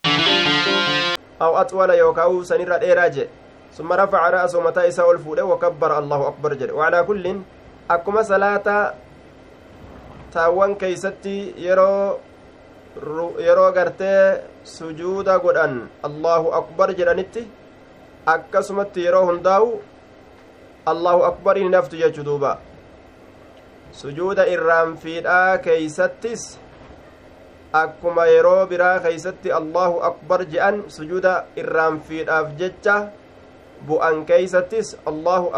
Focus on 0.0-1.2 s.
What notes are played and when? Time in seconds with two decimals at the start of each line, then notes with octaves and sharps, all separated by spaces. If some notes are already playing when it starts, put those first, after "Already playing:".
0.05 D3 E3
0.19 E3
0.26 F3 G3 D4 F4
0.45 D3 F3
0.66 G3 D4 F4
0.86 D3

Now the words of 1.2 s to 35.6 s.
أو أطول يوكاو سنير إيراجه ثم رفع رأسه متى إساء الفود وكبر الله أكبر جه وعلى كل أكما صلاة taawwan keeysatti yeroo yeroo gartee sujuuda godhan allahu akbar jedhanitti akkasumatti yeroo hundaa'u allahu akbariin hinaftu jechu duuba sujuuda irraanfiidhaa keeysattis akkuma yeroo biraa keeysatti allahu akbar je'an sujuuda irraanfiidhaaf jecha bu'an keeysattis allahu